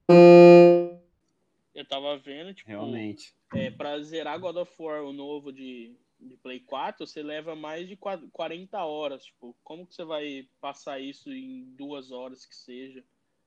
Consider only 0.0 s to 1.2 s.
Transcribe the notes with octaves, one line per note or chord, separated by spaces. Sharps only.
F3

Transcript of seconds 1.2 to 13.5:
eu tava vendo, tipo, Realmente. é, pra zerar God of War, o novo de, de Play 4, você leva mais de qua- 40 horas. Tipo, como que você vai passar isso em duas horas que seja?